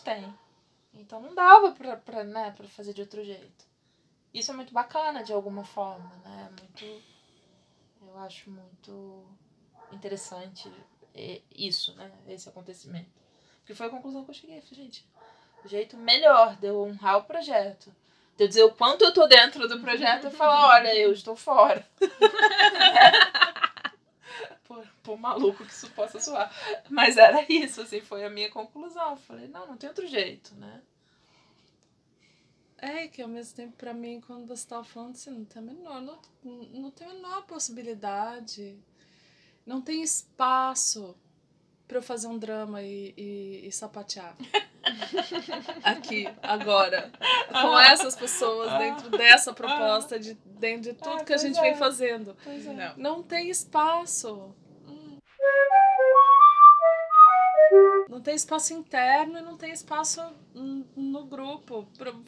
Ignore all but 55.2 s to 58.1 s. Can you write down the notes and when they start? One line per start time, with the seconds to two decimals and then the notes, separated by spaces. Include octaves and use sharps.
55.42 C#5
55.70 G5
55.97 C5
56.13 C#6
56.38 D6
56.80 E5
57.10 D#6
57.27 F#5
57.55 D#5
57.70 G4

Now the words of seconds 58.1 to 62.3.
Não tem espaço interno e não tem espaço no grupo para